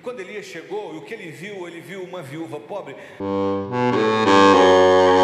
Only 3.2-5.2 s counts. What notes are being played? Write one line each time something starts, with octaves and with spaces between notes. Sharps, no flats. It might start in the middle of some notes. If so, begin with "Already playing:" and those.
Already playing: G2
B2
G2
A2
G2
F#2